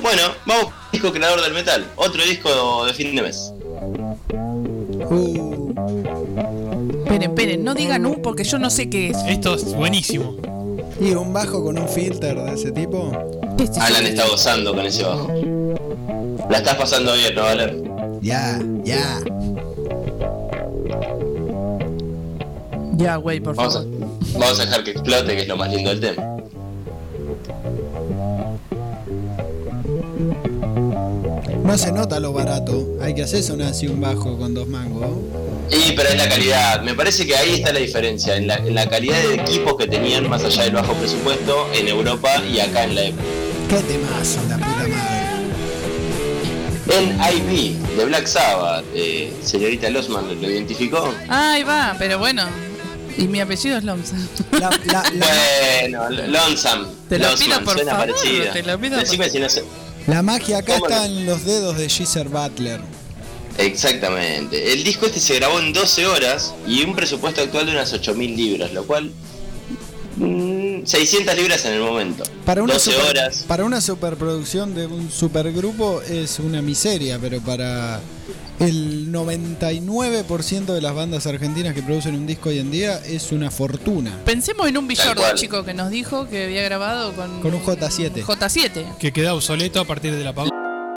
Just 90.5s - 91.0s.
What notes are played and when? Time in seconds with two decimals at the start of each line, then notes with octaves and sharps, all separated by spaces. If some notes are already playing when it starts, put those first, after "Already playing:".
Already playing: G#3 B3 D4 F4 A#4
90.64 F5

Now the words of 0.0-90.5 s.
Bueno, vamos. Disco creador del metal. Otro disco de fin de mes. Esperen, esperen, no digan un porque yo no sé qué es. Esto es buenísimo. Y un bajo con un filter de ese tipo. Alan está gozando con ese bajo. La estás pasando bien, ¿no, Valer? Ya, ya. Ya, güey, por Vamos a, favor. vamos a dejar que explote, que es lo más lindo del tema. No se nota lo barato. Hay que hacer sonar así un bajo con dos mangos. Y pero es la calidad. Me parece que ahí está la diferencia. En la, en la calidad de equipos que tenían, más allá del bajo presupuesto, en Europa y acá en la época. Qué temazo, la puta madre. En IB de Black Sabbath, eh, señorita Losman lo identificó. Ahí va, pero bueno. Y mi apellido es Lomsa. Bueno, Lonesome. Te lo Losman, pido, por suena favor, te lo pido, Decime si no. La magia acá ¿Cómo está en los dedos de Geezer Butler. Exactamente. El disco este se grabó en 12 horas y un presupuesto actual de unas 8.000 libras, lo cual... mm, 600 libras en el momento. Para una, 12 super- horas. para una superproducción de un supergrupo es una miseria, pero para el 99% de las bandas argentinas que producen un disco hoy en día es una fortuna. Pensemos en un Villordo, chico, que nos dijo que había grabado con, Con un J7. J7. Que queda obsoleto a partir del apagón.